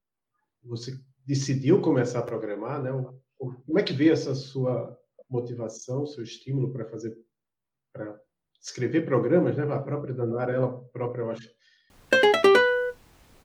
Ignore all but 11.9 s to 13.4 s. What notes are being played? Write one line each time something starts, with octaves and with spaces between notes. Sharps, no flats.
C5
G#4
E5
G4
B4